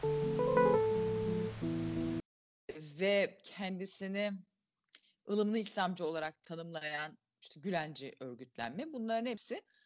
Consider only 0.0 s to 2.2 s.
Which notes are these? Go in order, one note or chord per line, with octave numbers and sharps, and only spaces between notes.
D3 A4
F3 A3 C4
D3 B4
C5
F3 A3 C4 B4
G#4
A2 A4
F3 G#3
A2
F3 G#3
A2
E3 B3 E4
A2
E3 B3 E4